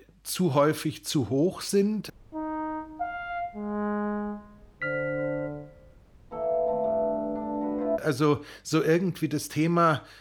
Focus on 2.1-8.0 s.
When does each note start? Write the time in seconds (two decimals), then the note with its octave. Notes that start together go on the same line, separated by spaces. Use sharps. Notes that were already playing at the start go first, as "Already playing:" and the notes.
2.35 D#4
3.01 F5
3.56 G#3
4.82 D3 C5 F6 B6
6.31 E3 A#3 A4
6.66 D#3 A3 C4
6.84 G2
7.35 D4
7.61 F#4 A4 B4
7.78 E4 F4 C5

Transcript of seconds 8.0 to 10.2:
Also so irgendwie das Thema